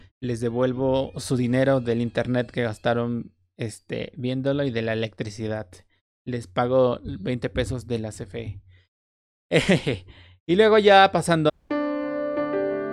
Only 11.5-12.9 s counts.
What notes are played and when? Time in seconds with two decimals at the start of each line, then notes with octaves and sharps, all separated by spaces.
11.70 C4 D4
12.03 D3
12.37 D3 D4
12.53 G4
12.70 A3